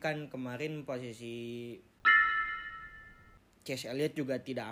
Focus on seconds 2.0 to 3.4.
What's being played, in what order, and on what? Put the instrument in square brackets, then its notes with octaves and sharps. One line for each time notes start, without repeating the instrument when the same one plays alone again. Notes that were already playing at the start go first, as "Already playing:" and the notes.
[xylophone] E6 F6 A6 A#6 C7 F#7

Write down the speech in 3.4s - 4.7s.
Chase Elliott juga tidak